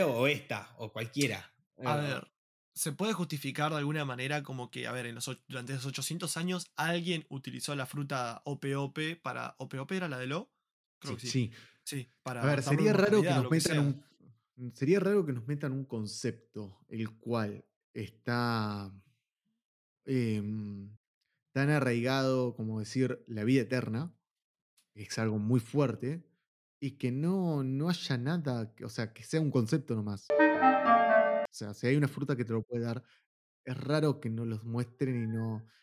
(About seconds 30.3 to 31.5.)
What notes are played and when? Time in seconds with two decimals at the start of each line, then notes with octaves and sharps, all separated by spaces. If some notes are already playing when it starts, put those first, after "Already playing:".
Already playing: A4 D5
30.39 D#4
30.54 D#5
30.62 C4
30.85 A#3 F5
31.09 A3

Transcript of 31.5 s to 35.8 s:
O sea, si hay una fruta que te lo puede dar, es raro que no los muestren y no,